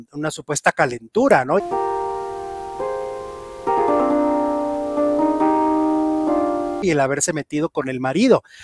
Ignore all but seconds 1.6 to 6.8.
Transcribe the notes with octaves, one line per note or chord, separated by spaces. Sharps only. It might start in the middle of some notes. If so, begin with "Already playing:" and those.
Already playing: F4
G4 A#4
G#4 C5
G4 A#4
F4 G#4
D4
C4
D4
D4
D#4
D#4 G4
D4 F4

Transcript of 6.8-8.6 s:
Y el haberse metido con el marido.